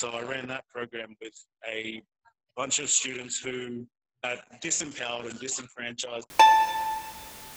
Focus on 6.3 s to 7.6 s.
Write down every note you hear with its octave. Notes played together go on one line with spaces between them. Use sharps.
A5